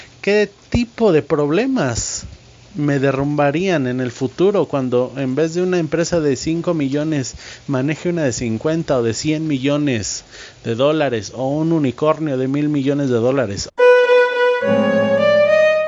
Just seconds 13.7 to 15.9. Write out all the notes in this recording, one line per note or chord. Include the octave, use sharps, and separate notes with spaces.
B4
B4
B4
A2 F3 G#3 C4 C#5
D5
D#5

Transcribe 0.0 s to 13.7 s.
¿Qué tipo de problemas me derrumbarían en el futuro cuando en vez de una empresa de 5 millones maneje una de 50 o de 100 millones de dólares o un unicornio de mil millones de dólares?